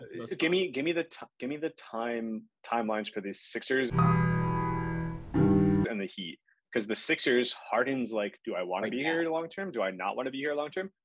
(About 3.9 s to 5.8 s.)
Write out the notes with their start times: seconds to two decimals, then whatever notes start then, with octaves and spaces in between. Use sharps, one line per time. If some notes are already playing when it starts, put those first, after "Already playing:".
Already playing: E2 B2 G3
3.99 D#6
5.34 G2 D#3 G3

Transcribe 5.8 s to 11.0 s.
and the Heat because the Sixers Harden's like, do I want Right to be now. here long term? Do I not want to be here long term?